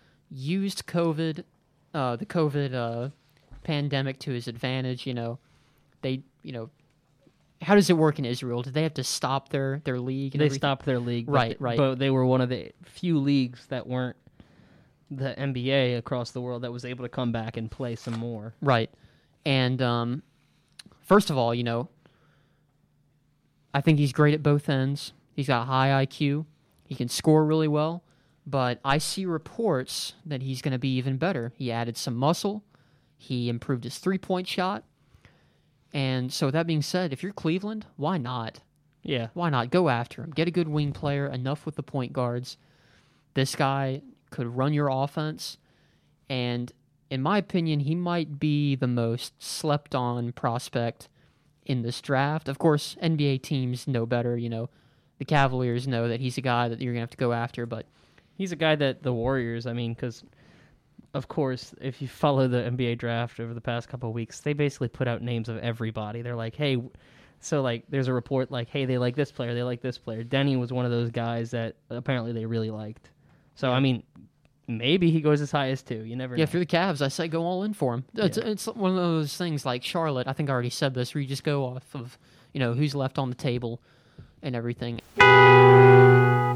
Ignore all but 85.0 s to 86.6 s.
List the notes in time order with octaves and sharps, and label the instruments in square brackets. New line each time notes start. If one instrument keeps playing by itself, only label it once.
[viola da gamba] B2 [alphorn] G4 [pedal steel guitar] G#4 B4